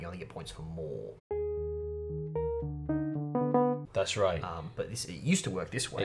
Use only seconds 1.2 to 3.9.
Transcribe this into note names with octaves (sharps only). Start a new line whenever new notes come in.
D#2 G#4
D#2
D#2
D#3
D2 A#4
D3
D3 D#4
D3
B3
D3
B3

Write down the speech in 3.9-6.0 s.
That's right. Um, but this it used to work this way.